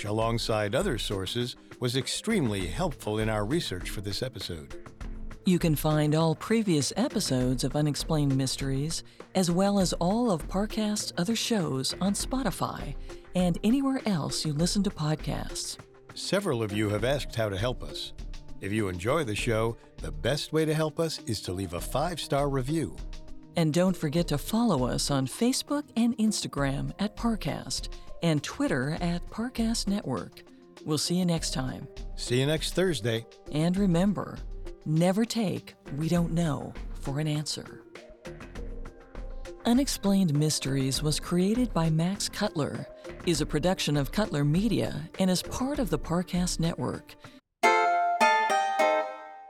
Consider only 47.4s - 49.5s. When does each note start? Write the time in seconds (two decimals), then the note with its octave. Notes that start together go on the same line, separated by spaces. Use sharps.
47.63 F4 A4 C5 F5
48.21 A4 D#5 F5 A5
48.50 D#5 G5
48.79 D#4 A4 C5